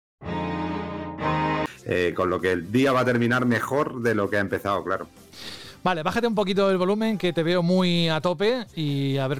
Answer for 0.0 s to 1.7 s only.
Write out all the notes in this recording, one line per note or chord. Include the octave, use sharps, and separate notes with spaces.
F2 D3 G#3 D#4
D#2 D#3 G#3 C4 D#4